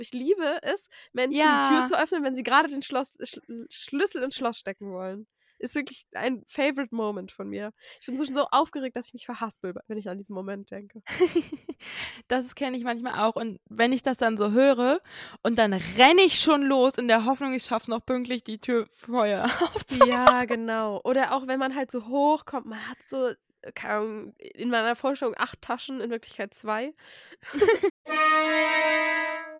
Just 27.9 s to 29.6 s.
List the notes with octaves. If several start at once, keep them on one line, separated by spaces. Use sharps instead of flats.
D#4 D#5
E4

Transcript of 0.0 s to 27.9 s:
Ich liebe es, Menschen Ja. die Tür zu öffnen, wenn sie gerade den Schloss, Sch Schlüssel ins Schloss stecken wollen. Ist wirklich ein favorite Moment von mir. Ich bin so schon so aufgeregt, dass ich mich verhaspel, wenn ich an diesen Moment denke. Das kenne ich manchmal auch. Und wenn ich das dann so höre und dann renne ich schon los in der Hoffnung, ich schaffe noch pünktlich die Tür vorher aufzumachen. Ja, genau. Oder auch wenn man halt so hochkommt, man hat so, keine Ahnung, in meiner Vorstellung acht Taschen, in Wirklichkeit zwei.